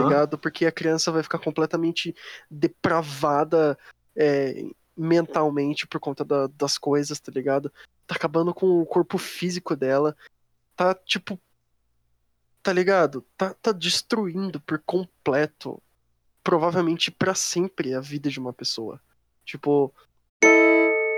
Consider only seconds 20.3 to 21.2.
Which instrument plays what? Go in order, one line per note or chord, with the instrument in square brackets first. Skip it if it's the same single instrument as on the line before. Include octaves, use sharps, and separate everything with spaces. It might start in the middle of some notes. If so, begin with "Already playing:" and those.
[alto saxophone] E4 [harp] A4 D#5 [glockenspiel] C#7